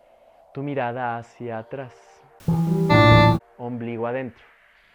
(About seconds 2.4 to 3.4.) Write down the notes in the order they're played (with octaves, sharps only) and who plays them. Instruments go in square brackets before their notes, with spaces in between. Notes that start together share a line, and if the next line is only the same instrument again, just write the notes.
[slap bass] E3 F3
[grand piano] G3
[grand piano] A#1 A2 [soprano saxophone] D4
[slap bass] D1 E3 F#3